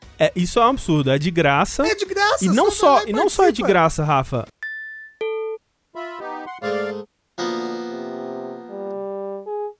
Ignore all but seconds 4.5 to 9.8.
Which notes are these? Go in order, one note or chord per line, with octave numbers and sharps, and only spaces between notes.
A6
A4
F4 E5 B5
B3 D#4 G4
F#5 C6
G#2 G#3 A3 D5 F5
D2 F3 A#3 B3
C3
G3
G#4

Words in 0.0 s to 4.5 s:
É, isso é um absurdo, é de graça. É de graça, E não só, e não só é de graça, Rafa.